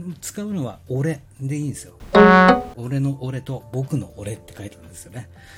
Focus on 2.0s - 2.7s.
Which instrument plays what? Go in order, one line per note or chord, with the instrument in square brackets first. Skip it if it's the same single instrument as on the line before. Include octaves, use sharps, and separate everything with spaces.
[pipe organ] F#3 [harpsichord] G#3
[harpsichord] B3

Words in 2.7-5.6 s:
俺の俺と僕の俺って書いてあるんですよね。